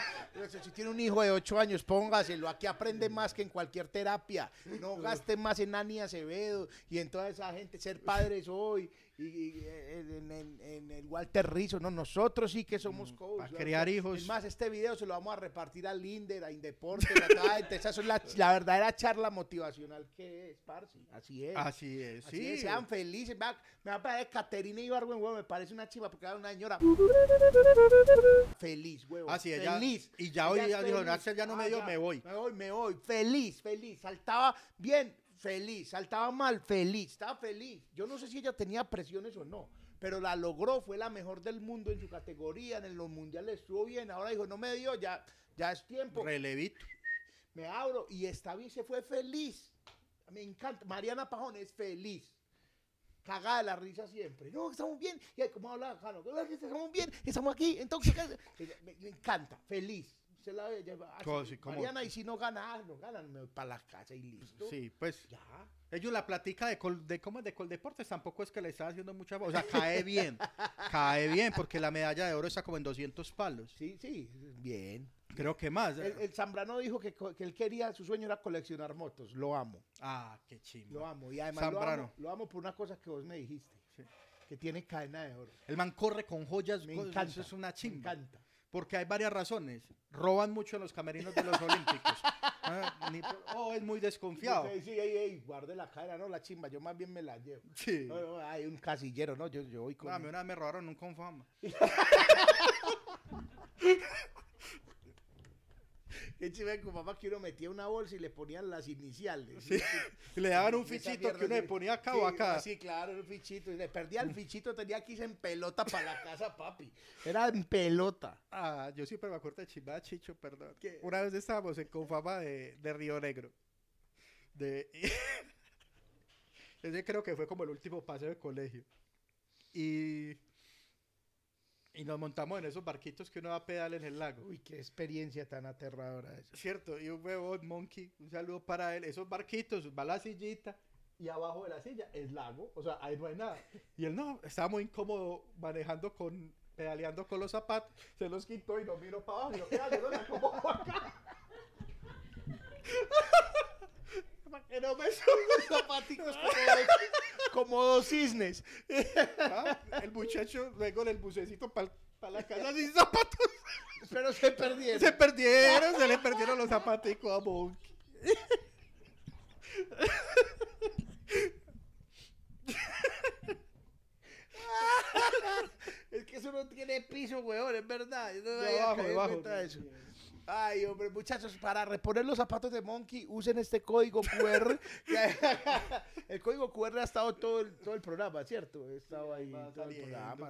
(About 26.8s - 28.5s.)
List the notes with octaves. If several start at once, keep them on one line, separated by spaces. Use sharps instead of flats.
E4
G4
B4
C#5
C#5
C#5
B4
C#5
A#4
B4
C#5
A#4
B4